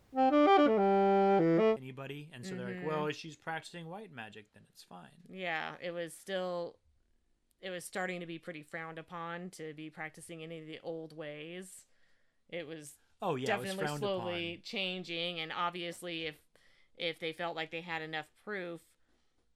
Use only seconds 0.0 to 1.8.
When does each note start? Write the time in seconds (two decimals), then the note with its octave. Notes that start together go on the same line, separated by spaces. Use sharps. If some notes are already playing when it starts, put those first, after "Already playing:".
0.15 C4
0.31 D4
0.46 G4
0.57 D4
0.67 A3
0.78 G3
1.39 E3
1.59 A3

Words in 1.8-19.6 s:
anybody, and so they're like, Mhm. "Well, if she's practicing white magic, then it's fine." yeah, it was still it was starting to be pretty frowned upon to be practicing any of the old ways. It was Oh yeah, it was definitely slowly upon. changing, and obviously, if if they felt like they had enough proof